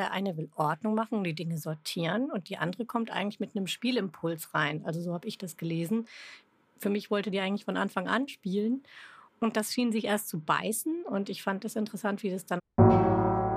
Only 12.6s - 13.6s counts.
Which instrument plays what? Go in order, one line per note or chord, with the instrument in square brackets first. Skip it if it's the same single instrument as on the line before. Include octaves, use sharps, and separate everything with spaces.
[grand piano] A1 A2 F#3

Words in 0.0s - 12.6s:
Der eine will Ordnung machen, die Dinge sortieren und die andere kommt eigentlich mit einem Spielimpuls rein. Also so habe ich das gelesen. Für mich wollte die eigentlich von Anfang an spielen und das schien sich erst zu beißen und ich fand es interessant, wie das dann